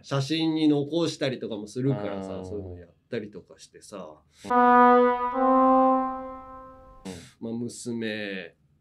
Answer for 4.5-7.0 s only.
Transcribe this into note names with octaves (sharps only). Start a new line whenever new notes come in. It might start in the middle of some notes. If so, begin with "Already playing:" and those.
Already playing: B3
C4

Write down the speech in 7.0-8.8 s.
うまあ娘、